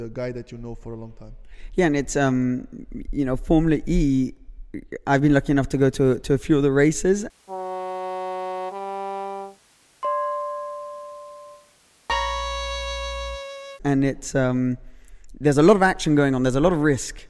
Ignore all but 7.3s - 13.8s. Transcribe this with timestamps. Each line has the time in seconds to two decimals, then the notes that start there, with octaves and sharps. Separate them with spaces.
7.50 F#3
8.72 G3
10.03 D5 C6
12.10 A#1 C#5 A#5 B5 C#6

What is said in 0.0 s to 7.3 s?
a guy that you know for a long time. Yeah, and it's um, you know, Formula E. I've been lucky enough to go to to a few of the races,